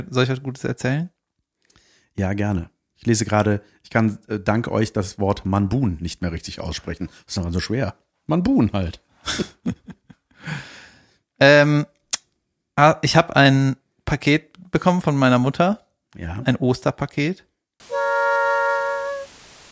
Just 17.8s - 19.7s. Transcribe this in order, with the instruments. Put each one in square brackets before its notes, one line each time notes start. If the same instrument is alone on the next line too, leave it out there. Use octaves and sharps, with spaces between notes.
[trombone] A#4 [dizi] C#5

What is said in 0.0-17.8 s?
ich, soll ich was Gutes erzählen? Ja, gerne. Ich lese gerade, ich kann äh, dank euch das Wort Manbun nicht mehr richtig aussprechen. Das ist doch so schwer. Manbun halt. Ähm, ah, ich habe ein Paket bekommen von meiner Mutter. Ja, Ein Osterpaket.